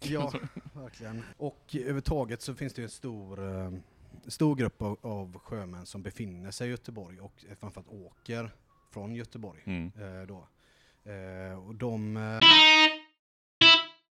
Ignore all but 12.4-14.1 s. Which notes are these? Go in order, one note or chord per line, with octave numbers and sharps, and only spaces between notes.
E4
D#4
E4